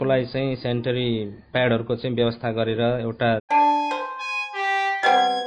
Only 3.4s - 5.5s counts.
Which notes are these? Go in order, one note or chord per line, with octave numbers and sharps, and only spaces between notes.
D4 G#5
C5
G#5
G4
G3 B3 C4 G#6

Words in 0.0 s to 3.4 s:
लागि चाहिँ सेनिटरी प्याडहरूको चाहिँ व्यवस्था गरेर एउटा